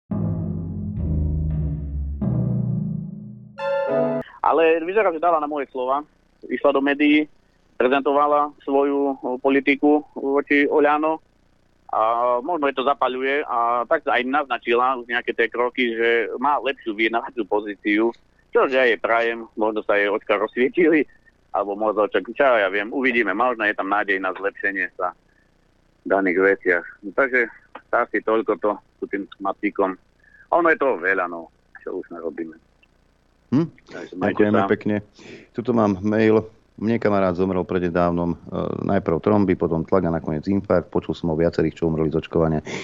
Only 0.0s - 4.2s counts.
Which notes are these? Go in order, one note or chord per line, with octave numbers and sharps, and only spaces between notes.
F#1 G#2 E3 G#3
G#1 D#2 D#3
C#2
B2 D#3 F#3 G#3
C5 C#5 A5 F6
D3 B3 G#4 E5